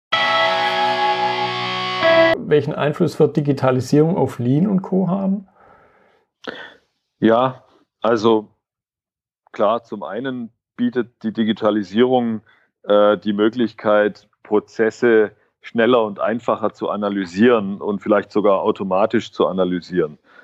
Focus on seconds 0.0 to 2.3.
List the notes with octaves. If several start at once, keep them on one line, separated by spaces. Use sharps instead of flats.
B2 F#3 E5 G#5
E4 E5